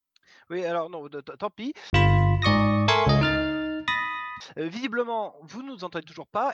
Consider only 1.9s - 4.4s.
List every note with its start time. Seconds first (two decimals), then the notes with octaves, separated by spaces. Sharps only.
1.93 G1 F4 B5
2.42 G#2 D5 C#6 D#6 A#6
2.88 A4 A#4 E5 G#5 C6 C#6
3.07 C#2 D#5
3.21 D#4 F6 A6
3.88 B5 D#6 A6 A#6